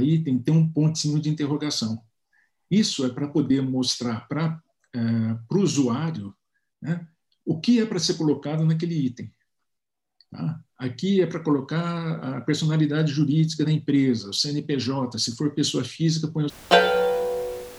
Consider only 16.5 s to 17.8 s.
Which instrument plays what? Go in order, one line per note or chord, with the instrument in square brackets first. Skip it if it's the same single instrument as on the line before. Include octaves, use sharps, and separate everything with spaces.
[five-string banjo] F#3 A4 B4 F5 G5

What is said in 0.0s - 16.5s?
item tem um pontinho de interrogação. Isso é para poder mostrar para é, o usuário né, o que é para ser colocado naquele item. Tá? Aqui é para colocar a personalidade jurídica da empresa, o CNPJ, se for pessoa física, põe o